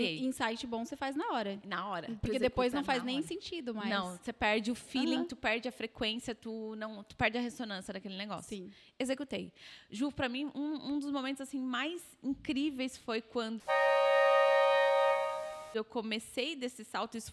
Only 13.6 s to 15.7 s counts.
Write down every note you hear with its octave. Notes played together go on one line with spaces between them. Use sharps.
C#5 D#5 G5 A#5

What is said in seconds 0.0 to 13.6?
criei. insight bom você faz na hora. Na hora. Porque depois não faz nem hora. sentido mais. Não, você perde o feeling, Aham. tu perde a frequência, tu não, tu perde a ressonância daquele negócio. Sim. Executei. Ju, pra mim, um, um dos momentos assim mais incríveis foi quando